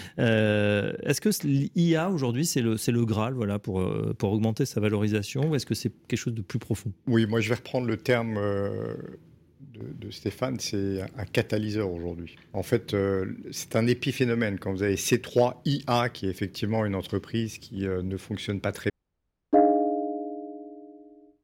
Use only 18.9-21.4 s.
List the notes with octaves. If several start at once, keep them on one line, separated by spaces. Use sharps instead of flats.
D4 D#4 G#4 D#5 F5